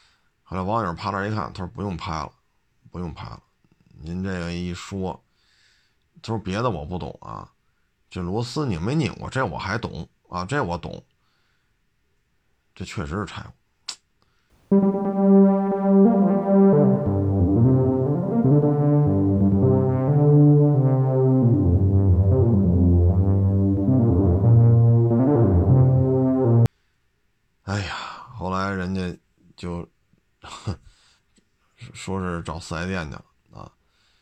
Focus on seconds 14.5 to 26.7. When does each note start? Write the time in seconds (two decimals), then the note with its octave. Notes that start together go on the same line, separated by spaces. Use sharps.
14.72 G3
14.82 G3
14.94 G3
15.05 G3
15.71 G3
16.05 A#3
16.14 G3
16.22 F3
16.30 G3
16.73 D3
16.84 C3
17.06 G2
17.40 F2
17.48 G2
17.56 A#2
17.64 C3
18.06 D3
18.15 F3
18.23 G3
18.32 A#3
18.44 C3
18.51 D3
18.62 D3
19.06 G2
19.41 G2
19.52 G2
19.62 C3
20.08 D3
20.74 C3
21.42 A#2
21.53 G2
21.65 F2
21.75 G2
22.09 F2
22.20 G2
22.31 C3
22.42 A#2
22.54 G2
22.65 F2
23.09 G2
23.77 G2
23.88 C3
23.99 A#2
24.10 F2
24.19 G2
24.27 F2
24.35 G2
24.44 A#2
25.11 A#2
25.19 C3
25.27 D3
25.36 A#2
25.44 G2
25.53 F2
25.61 G2
25.70 C3
26.45 A#2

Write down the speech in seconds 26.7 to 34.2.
哎呀，后来人家就 说是找四 S 店去了啊，